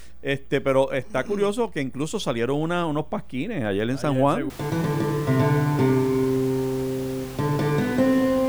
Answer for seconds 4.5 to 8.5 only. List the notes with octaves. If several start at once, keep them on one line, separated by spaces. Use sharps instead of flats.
D3
E3
D3
D3
C3
D3
C3
D3
D3
B3
C4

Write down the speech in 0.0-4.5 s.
Este, pero está curioso que incluso salieron una- unos pasquines ayer en San Juan.